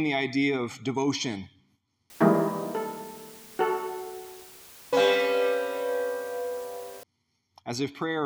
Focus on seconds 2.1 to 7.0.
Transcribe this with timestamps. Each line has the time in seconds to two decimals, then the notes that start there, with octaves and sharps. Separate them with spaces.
2.21 E3 G3 G#3 A#3 D#4 E4
2.75 A4
3.59 F#4 A4
4.93 G3 C4 C#4 B4 F5